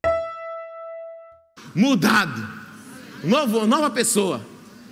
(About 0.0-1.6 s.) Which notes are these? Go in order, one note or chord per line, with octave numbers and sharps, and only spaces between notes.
E5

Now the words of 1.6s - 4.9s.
mudado. Novo, nova pessoa.